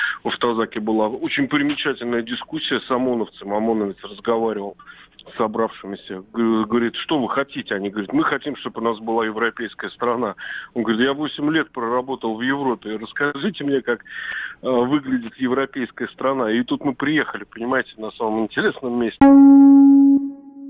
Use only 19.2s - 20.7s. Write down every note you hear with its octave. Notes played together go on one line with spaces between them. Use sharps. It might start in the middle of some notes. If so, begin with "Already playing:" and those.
C#4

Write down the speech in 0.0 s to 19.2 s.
в автозаке была очень примечательная дискуссия с ОМОНовцем. ОМОНовец разговаривал с собравшимися. Говорит, что вы хотите? Они говорят, мы хотим, чтобы у нас была европейская страна. Он говорит, я 8 лет проработал в Европе. Расскажите мне, как э, выглядит европейская страна. И тут мы приехали, понимаете, на самом интересном месте.